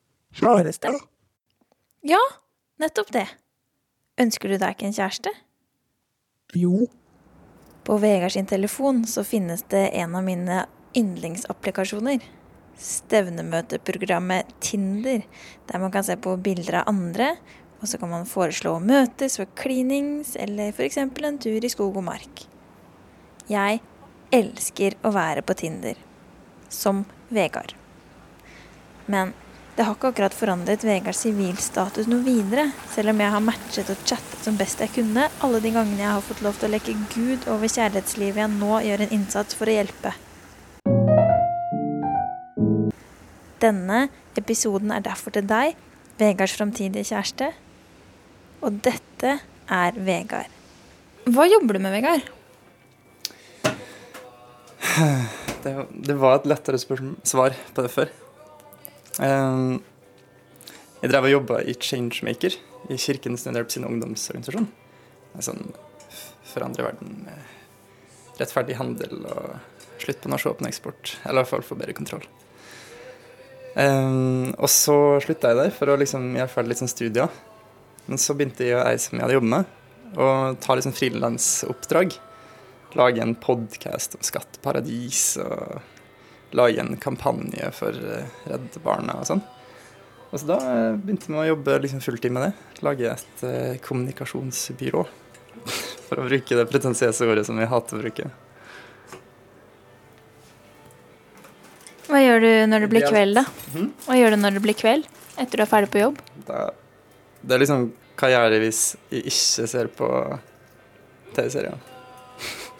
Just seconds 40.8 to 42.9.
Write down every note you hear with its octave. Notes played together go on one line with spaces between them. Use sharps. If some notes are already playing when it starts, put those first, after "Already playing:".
A#2 G3 C#5
D#5
E5
F5
D3 F3 A3
G5
F#5
A2 E3 G#3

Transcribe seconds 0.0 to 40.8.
Kjæreste. Ja, nettopp det. Ønsker du deg ikke en kjæreste? Jo. På Vegard sin telefon så finnes det en av mine yndlingsapplikasjoner. Stevnemøteprogrammet Tinder, der man kan se på bilder av andre, og så kan man foreslå å møtes for klinings, eller f.eks. en tur i skog og mark. Jeg elsker å være på Tinder. Som Vegard. Men det har ikke akkurat forandret Vegards sivilstatus noe videre, selv om jeg har matchet og chattet som best jeg kunne alle de gangene jeg har fått lov til å leke Gud over kjærlighetslivet jeg nå gjør en innsats for å hjelpe.